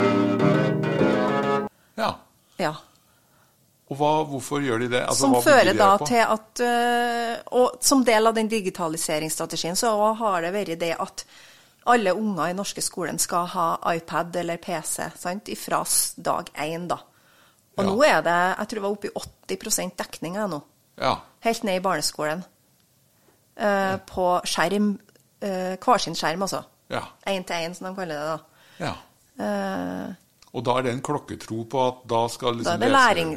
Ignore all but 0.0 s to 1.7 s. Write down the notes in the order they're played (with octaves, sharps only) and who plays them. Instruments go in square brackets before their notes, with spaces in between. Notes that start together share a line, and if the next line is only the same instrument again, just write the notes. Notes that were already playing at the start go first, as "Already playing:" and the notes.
Already playing: [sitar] G2 [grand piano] A#2 G3 C4
[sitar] G2 [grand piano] C3 D#3 G3
[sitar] G#2
A2
[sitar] A#2 [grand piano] G#3 C4 E4 A4 C5
[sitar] B2
C#3
C#3